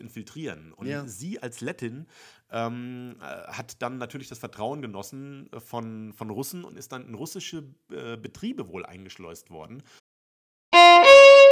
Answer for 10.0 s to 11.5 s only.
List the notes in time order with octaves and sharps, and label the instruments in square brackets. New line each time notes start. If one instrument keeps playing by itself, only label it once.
[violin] F4
C#5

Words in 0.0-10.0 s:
infiltrieren. Und Ja. sie als Lettin ähm, äh, hat dann natürlich das Vertrauen genossen äh, von, von Russen und ist dann in russische äh, Betriebe wohl eingeschleust worden